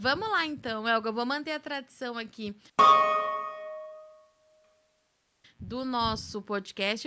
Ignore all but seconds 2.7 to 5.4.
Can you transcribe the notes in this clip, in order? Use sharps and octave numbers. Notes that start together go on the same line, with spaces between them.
D#5 C#6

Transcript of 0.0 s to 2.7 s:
Vamos lá então, Elga. Eu vou manter a tradição aqui